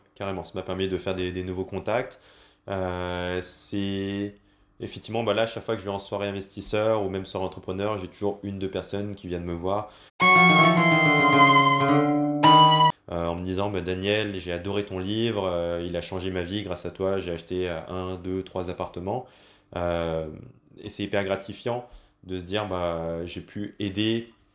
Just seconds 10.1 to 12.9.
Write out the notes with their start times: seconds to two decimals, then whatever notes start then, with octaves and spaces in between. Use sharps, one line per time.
10.21 F#3 C#6
10.35 F3
10.49 D#3
10.58 E3
10.63 F3
10.77 E3 C6
10.91 D#3
11.05 D3
11.19 C#3
11.32 C#3
11.80 C#3
11.88 D3
12.44 D#3 B5